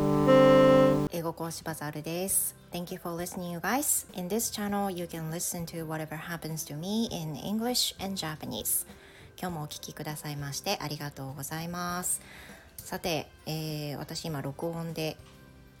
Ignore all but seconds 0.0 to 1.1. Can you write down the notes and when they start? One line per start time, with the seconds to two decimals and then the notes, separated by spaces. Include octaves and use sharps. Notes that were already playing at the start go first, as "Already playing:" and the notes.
Already playing: D3 G3
0.28 C4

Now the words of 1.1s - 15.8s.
英語講師バザールです。Thank you for listening, you guys. In this channel, you can listen to whatever happens to me in English and Japanese. 今日もお聞きくださいましてありがとうございます。さて、えー、私今録音で